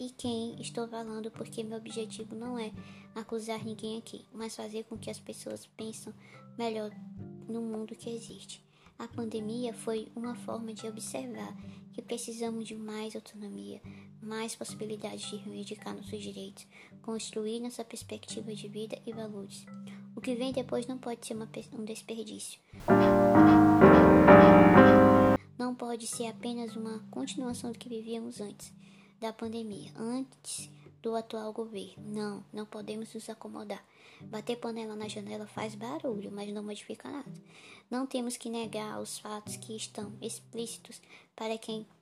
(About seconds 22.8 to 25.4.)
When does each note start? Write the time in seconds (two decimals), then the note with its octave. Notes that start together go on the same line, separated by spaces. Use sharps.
22.88 A#2 G3 D4 F4
23.35 G#2 D#3 A#3
23.81 F1 D#2 D#3 G3 C4
24.27 A#1 G#2 G3 D4
24.74 G#2 G3 C4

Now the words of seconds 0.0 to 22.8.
e quem estou falando, porque meu objetivo não é acusar ninguém aqui, mas fazer com que as pessoas pensem melhor no mundo que existe. A pandemia foi uma forma de observar que precisamos de mais autonomia, mais possibilidades de reivindicar nossos direitos, construir nossa perspectiva de vida e valores. O que vem depois não pode ser uma, um desperdício,